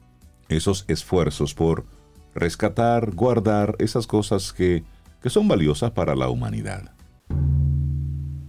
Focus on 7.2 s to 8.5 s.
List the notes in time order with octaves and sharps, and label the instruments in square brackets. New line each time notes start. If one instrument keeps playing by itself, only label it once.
[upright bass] D#2 C#3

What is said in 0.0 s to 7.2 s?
esos esfuerzos por rescatar, guardar esas cosas que, que son valiosas para la humanidad.